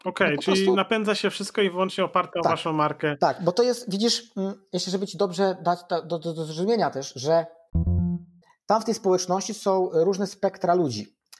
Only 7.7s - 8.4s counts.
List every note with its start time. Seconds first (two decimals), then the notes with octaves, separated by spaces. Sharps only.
7.75 E2
7.86 F2
7.98 F3